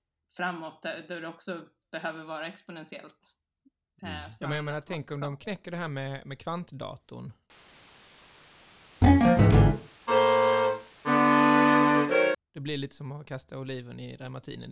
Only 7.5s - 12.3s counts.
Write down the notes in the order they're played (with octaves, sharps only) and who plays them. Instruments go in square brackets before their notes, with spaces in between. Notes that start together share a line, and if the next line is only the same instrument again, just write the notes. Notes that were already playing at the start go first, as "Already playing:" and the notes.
[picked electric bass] F2 B3 C#4
F3 A#3
D#1 C2 G#2 E3
G1 G#2 D3 E3
[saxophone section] A2 A#3 A4 C5
D3 B3
D#3 F#3 A3 A#4 C5 C#5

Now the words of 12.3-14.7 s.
Det blir lite som att kasta oliven i dermatinen.